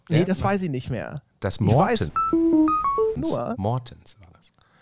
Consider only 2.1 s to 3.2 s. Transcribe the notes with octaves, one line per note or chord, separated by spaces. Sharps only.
E6
E4
D#4
D#6
C#6
A4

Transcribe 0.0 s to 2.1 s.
Nee, der, das weiß ich nicht mehr. Das Mortens.